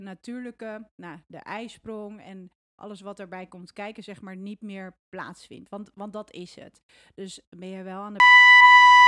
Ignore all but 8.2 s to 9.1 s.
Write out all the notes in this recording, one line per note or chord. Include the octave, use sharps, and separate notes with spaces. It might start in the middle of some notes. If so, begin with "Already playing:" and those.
Already playing: B5
B5